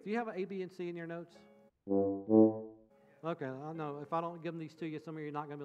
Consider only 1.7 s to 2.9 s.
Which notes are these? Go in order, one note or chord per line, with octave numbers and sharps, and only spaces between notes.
G2
A2